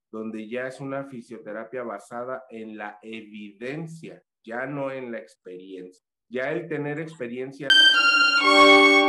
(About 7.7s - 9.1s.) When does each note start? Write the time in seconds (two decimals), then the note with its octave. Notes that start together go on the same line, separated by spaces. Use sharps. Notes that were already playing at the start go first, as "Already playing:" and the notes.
Already playing: G6
7.97 F6
8.42 D4 G4 C#6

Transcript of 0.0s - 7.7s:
donde ya es una fisioterapia basada en la evidencia, ya no en la experiencia. Ya el tener experiencia